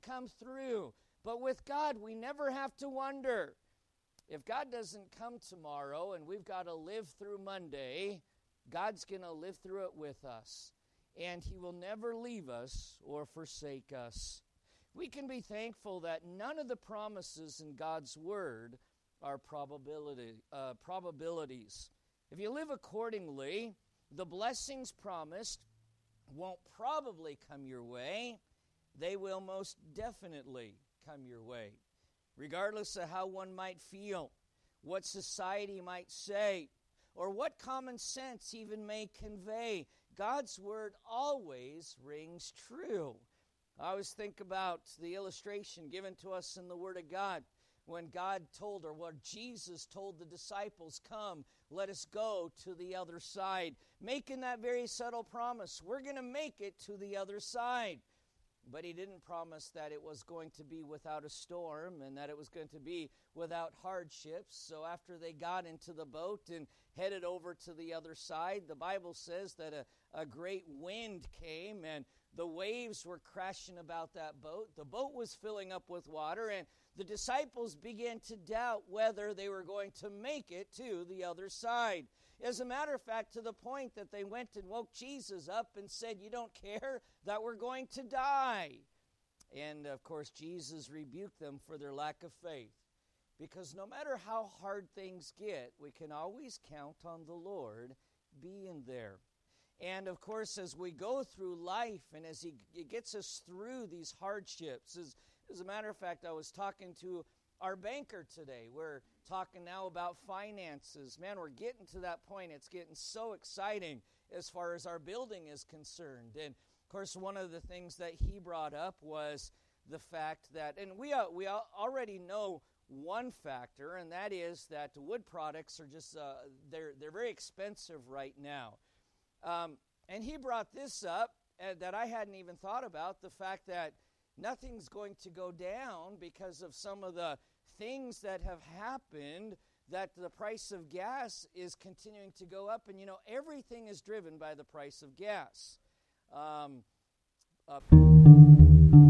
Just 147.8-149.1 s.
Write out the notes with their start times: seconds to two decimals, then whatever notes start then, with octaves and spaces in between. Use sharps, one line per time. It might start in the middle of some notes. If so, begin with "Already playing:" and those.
147.92 D#2 D#3
148.26 D3
148.59 D#2
148.93 D3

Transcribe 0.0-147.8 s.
come through? But with God, we never have to wonder. If God doesn't come tomorrow and we've got to live through Monday, God's going to live through it with us, and He will never leave us or forsake us. We can be thankful that none of the promises in God's Word are probability, uh, probabilities. If you live accordingly, the blessings promised won't probably come your way, they will most definitely come your way. Regardless of how one might feel, what society might say, or what common sense even may convey, God's word always rings true. I always think about the illustration given to us in the Word of God when God told, or what Jesus told the disciples, Come, let us go to the other side, making that very subtle promise. We're going to make it to the other side. But he didn't promise that it was going to be without a storm and that it was going to be without hardships. So after they got into the boat and headed over to the other side, the Bible says that a, a great wind came and the waves were crashing about that boat. The boat was filling up with water, and the disciples began to doubt whether they were going to make it to the other side. As a matter of fact, to the point that they went and woke Jesus up and said, You don't care that we're going to die. And of course, Jesus rebuked them for their lack of faith. Because no matter how hard things get, we can always count on the Lord being there. And of course, as we go through life and as He gets us through these hardships, as, as a matter of fact, I was talking to our banker today. We're talking now about finances. Man, we're getting to that point. It's getting so exciting as far as our building is concerned. And of course, one of the things that he brought up was the fact that, and we, uh, we already know one factor, and that is that wood products are just, uh, they're, they're very expensive right now. Um, and he brought this up uh, that I hadn't even thought about the fact that nothing's going to go down because of some of the things that have happened that the price of gas is continuing to go up and you know everything is driven by the price of gas um, uh,